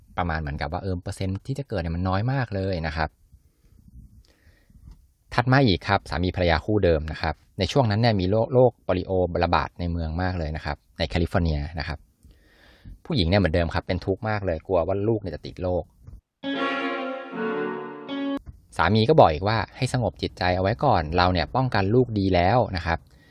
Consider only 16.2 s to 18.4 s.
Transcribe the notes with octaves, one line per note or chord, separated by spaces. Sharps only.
C#4
C4 C#4 F4 A#4 C#5
D3 F#3 A#3
C#4